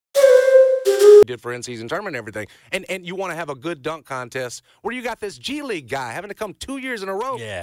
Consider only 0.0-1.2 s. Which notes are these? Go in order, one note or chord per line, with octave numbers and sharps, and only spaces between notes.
C#5
C5
B4
C5
G4
G4
G#4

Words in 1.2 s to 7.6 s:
did for in-season tournament and everything. And and you want to have a good dunk contest where you got this G League guy having to come two years in a row Yeah.